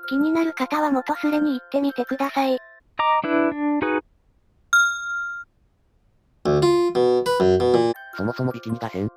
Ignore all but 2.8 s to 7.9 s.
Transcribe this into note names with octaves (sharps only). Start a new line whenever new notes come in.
D#5 A#5 D6
D4 E4 B4
D4
D#4 F#4 G#4 B4
F6
D2
F4
B2
B4
F#2
B2
A#2